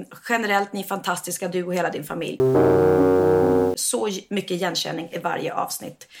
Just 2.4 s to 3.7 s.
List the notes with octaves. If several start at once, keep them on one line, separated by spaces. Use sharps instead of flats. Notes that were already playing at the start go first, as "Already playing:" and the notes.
Already playing: C3
F#2 D#4
D#3
C#4
D#3
C4